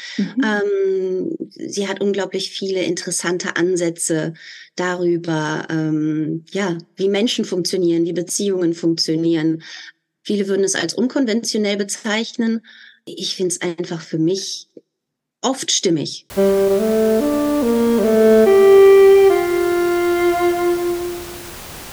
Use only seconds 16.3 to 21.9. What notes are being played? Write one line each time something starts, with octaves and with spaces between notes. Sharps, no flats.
G3
G3
A3
D4
A#3
G3
A3
G4
F4